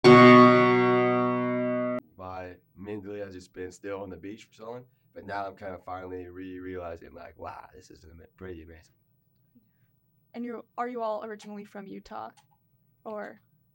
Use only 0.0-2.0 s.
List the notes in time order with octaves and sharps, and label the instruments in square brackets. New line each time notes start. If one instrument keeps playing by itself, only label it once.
[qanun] B2 F#3 C#6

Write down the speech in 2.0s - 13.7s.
my mentally I've just been still on the beach for so long. But now I'm kind of finally re realizing like, wow, this is ama- pretty amazing. And you are you all originally from Utah, or